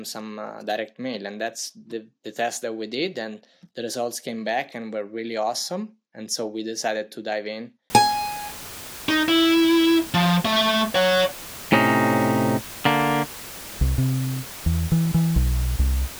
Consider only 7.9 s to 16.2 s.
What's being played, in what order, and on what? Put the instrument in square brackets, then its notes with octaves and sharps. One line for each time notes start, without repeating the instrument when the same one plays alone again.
[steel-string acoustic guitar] G#5
[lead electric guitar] D#4
E4
F3
A3 E5
C#5 F#5
[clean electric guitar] A2 C3 C#4 D#4
D3 A#3
[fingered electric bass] C2
C3
E2
E3
E3
B1
C2